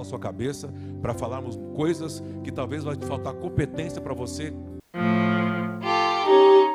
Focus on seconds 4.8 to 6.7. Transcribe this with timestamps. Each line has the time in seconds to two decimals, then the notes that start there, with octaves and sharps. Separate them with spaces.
4.95 A2 F3
5.82 F4 G4 A4
6.26 C#4 D#4 G4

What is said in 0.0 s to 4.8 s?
sua cabeça para falarmos coisas que talvez vai faltar competência para você